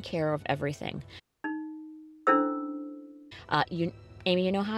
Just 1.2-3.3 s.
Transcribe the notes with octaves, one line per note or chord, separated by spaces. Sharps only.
D#4
C#4 D4 E4 A4 C5 E6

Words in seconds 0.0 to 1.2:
care of everything.